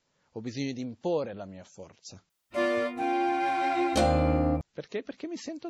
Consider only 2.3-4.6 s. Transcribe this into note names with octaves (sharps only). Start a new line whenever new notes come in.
B3 F4 A#4 D5
C#4 F4 G5
D#2 C4 D4 F5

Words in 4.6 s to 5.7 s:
Perché? Perché mi sento